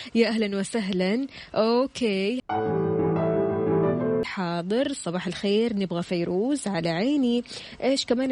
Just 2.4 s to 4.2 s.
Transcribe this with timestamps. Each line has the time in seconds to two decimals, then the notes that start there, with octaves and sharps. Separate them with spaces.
2.49 A2 F#5
2.66 E3 G3
2.83 A2
2.99 E3 G3
3.16 A2 E5
3.33 E3 G3
3.49 A2
3.67 E3 G3
3.83 B2 D5
3.99 A3 C5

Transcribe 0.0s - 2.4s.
يا أهلا وسهلا. أوكي